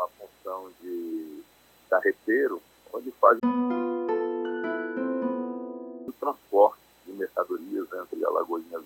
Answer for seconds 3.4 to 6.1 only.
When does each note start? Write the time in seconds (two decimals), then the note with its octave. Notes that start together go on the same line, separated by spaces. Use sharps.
3.43 B3
3.70 F4
4.08 A4
4.45 F#6
4.64 E4
4.96 C4
5.22 B3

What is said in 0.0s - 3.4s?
a função de carreteiro, onde faz